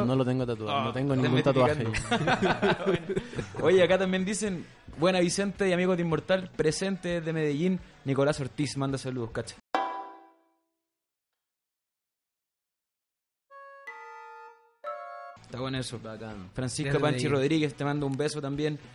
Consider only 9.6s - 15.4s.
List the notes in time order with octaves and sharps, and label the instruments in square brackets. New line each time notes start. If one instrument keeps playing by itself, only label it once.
[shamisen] E4 G4
[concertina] C#5
[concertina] A#4 A5 D#6 [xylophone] B6
[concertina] C#5 F5 C#6 [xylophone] D5 E6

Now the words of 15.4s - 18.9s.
Está bueno eso. Bacán. Francisca Desde Panchi Medellín. Rodríguez te manda un beso también.